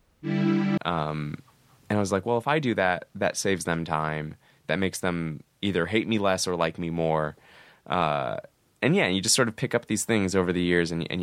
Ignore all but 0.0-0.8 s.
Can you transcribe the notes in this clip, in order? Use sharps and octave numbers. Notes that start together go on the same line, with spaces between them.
D3 G3 E4